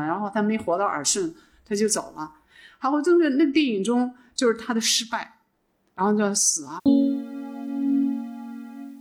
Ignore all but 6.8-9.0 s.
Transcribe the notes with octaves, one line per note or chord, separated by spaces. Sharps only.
A#3 C#4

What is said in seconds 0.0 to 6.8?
然后他没活到耳顺，他就走了。好，我就是那电影中就是他的失败，然后就要死啊。